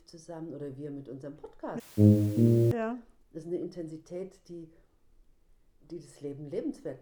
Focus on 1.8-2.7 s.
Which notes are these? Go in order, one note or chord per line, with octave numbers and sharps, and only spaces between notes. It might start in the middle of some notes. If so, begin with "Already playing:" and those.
G#2
A#2